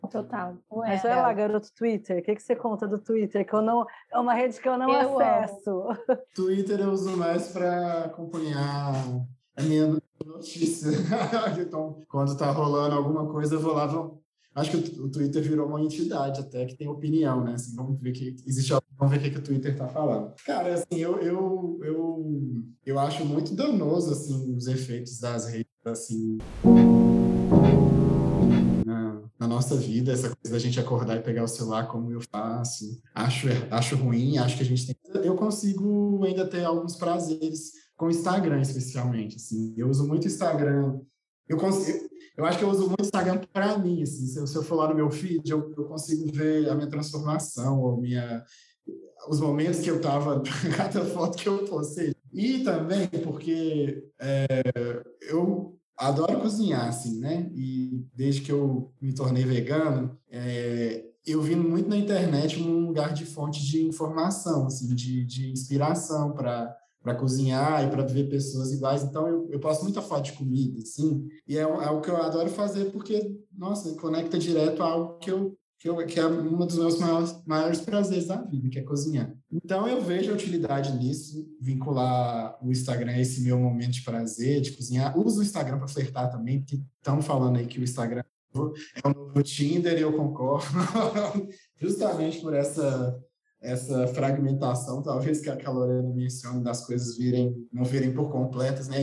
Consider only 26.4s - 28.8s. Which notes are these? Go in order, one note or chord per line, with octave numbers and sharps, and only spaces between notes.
B1 A#2 F#3 A#3
F#1 E2 C#3 E3 G3
B1 A#2 F#3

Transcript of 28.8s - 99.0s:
na, na nossa vida, essa coisa da gente acordar e pegar o celular como eu faço. Acho acho ruim, acho que a gente tem eu consigo ainda ter alguns prazeres com Instagram, especialmente. Assim. Eu uso muito Instagram. Eu, consigo, eu acho que eu uso muito Instagram para mim. Assim. Se, eu, se eu for lá no meu feed, eu, eu consigo ver a minha transformação, ou minha, os momentos que eu estava, cada foto que eu postei. E também porque é, eu adoro cozinhar, assim, né? E desde que eu me tornei vegano, é, eu vi muito na internet um lugar de fonte de informação, assim, de, de inspiração para para cozinhar e para ver pessoas iguais. Então, eu, eu posto muita foto de comida, assim, e é, é o que eu adoro fazer porque, nossa, conecta direto a algo que eu que, eu, que é um dos meus maiores, maiores prazeres da vida, que é cozinhar. Então, eu vejo a utilidade nisso, vincular o Instagram a esse meu momento de prazer, de cozinhar. Uso o Instagram para flertar também, porque estão falando aí que o Instagram é o novo Tinder e eu concordo, justamente por essa essa fragmentação, talvez que a Lorena menciona, das coisas virem, não virem por completas, né?